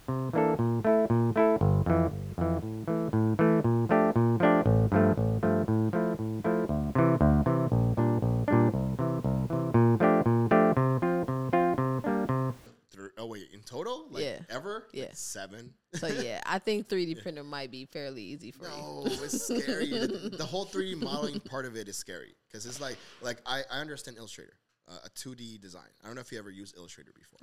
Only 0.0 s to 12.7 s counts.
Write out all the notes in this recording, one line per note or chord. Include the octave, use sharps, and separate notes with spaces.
C3
E3 A#3 D4 A4
A#2
A3 E4 A4
A#2
A3 E4 A4
G1
F2 E3
G1
F2 E3
A2
E3 A3
A2
E3 A3
A#2
F3 A3 D4 G4
A#2
F3 A3 D4 G4
A1
G2 F3 A3
A1
G2 F3 A3
A2
F3 A3 E4
A2
F3 A3 E4
D2
C3 E3
D2
C3 E3
A#1
A#2 G3 D4
A#1
A#2 G3 D4
C2
C3 E3
C2
C3 E3
A#2
F3 A3 D4 G4
A#2
F3 A3 D4 G4
C3
F3 C4 F4
C3
F3 C4 F4
C3
G3 A#3 D4
C3